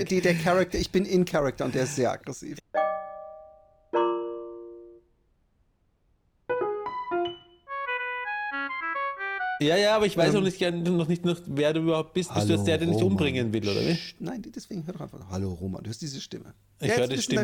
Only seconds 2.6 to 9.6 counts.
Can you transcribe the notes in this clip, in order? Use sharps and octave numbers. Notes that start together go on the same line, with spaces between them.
D5 D#5 G5 D6
F4 A#4 D5 A#5 C6 D6
B4
G#4
B5
F4
F#7
C#5
B4
B4
G#5
C#4
C6
E4
C#5
G4
F#5